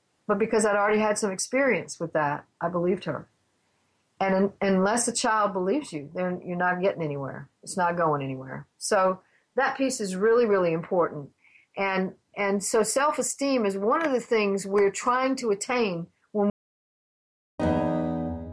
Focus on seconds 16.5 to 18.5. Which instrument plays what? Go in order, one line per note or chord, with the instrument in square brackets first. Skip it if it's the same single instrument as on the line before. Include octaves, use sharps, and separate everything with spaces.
[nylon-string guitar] E2 B3 D#4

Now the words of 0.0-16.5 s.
But because I'd already had some experience with that, I believed her. And in, unless a child believes you, then you're not getting anywhere. It's not going anywhere. So that piece is really, really important. And and so self esteem is one of the things we're trying to attain when